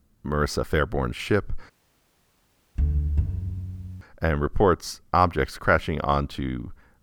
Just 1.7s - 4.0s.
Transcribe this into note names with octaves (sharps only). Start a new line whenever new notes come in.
D2
F#2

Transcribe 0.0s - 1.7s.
Marissa Fairborn's ship